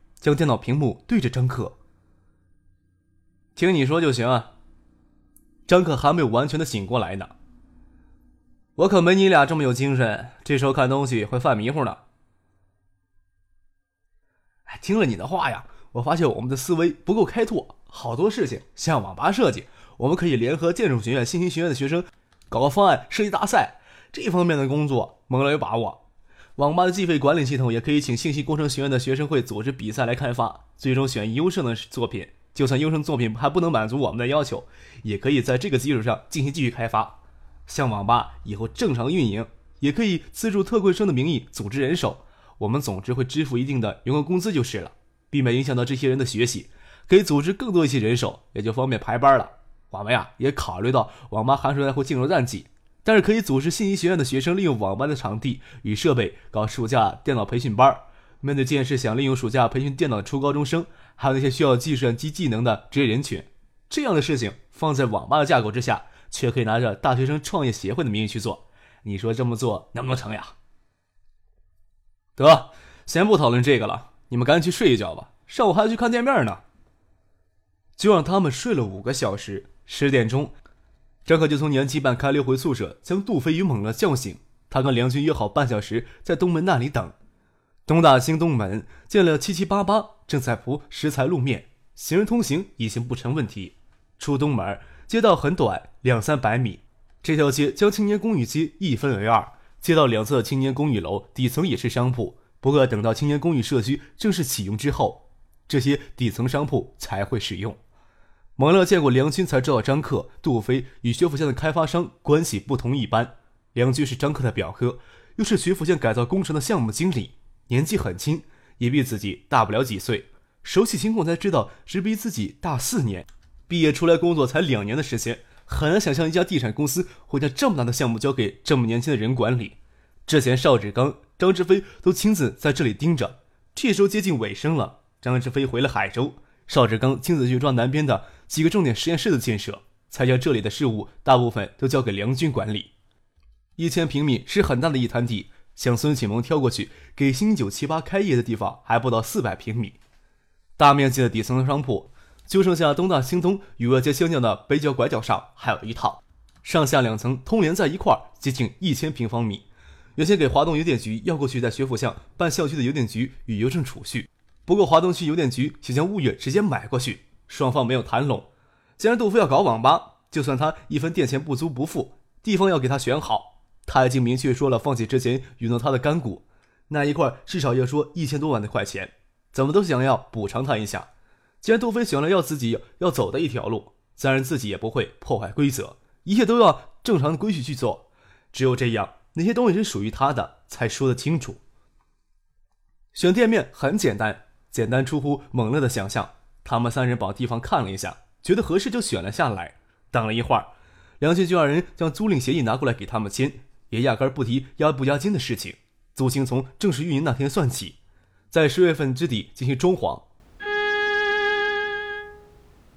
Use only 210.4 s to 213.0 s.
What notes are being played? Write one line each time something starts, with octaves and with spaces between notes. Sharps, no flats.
G#4 G#6